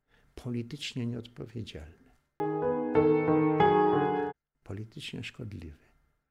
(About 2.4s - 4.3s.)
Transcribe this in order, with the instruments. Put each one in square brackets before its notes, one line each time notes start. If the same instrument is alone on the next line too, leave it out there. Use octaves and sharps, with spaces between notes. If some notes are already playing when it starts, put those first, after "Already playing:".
Already playing: [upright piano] D#3 G#4
B3
D#3 A4
D#3
F#3 G#4
D3